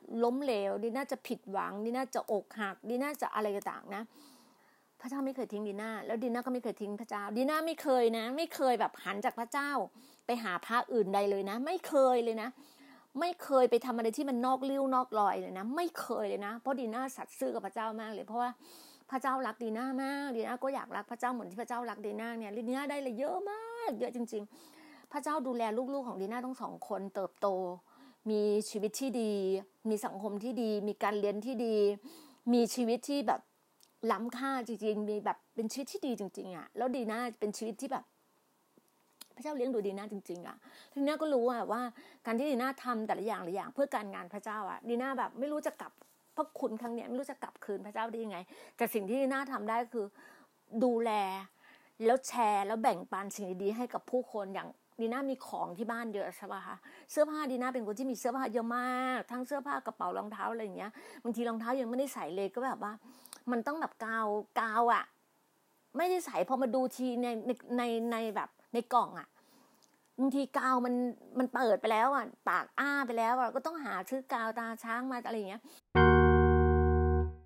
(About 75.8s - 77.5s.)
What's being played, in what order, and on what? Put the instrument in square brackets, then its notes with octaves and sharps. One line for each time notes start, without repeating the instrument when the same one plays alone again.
[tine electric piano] D#2 F#4 A#4 F#5 C6 G6